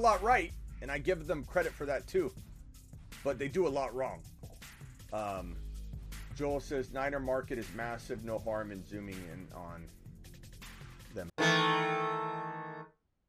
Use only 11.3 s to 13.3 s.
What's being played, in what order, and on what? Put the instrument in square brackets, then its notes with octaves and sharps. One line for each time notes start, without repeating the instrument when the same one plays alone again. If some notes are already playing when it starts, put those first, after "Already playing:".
[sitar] D#3 E3 A3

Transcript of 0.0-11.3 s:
lot right, and I give them credit for that too. But they do a lot wrong. Um, Joel says Niner market is massive. No harm in zooming in on them